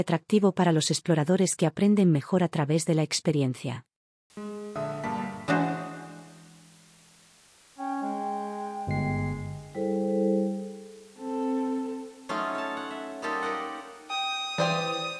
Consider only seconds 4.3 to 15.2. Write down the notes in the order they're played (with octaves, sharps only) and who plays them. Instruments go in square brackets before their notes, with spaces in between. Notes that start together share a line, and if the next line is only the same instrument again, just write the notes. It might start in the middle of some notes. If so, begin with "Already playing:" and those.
[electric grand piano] G#3
A#1 D3 E5 D#6
A#1 G2 A#3 A5 B6
[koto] E3 G#3 D4 F#4 C5
[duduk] C#4 [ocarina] G5
[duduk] G#3 [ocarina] G5
[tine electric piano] G1 C7 [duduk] G#3
[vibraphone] G3 E4 G#4 A4 C5
[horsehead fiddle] C4 A4
[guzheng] F#3 A3 C#4 D#4 F4
C#5 A5
F#5
E5
G3 A#3 D#4 F4 G4 A4
G4 A#4 D#5 F#5
[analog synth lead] G5 [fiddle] D#6
[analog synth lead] E3 [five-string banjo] G4 C5 D5